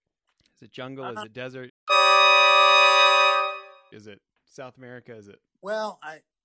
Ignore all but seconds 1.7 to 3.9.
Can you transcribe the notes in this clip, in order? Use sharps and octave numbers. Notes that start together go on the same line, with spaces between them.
G4 C#5 D5 B5 D#6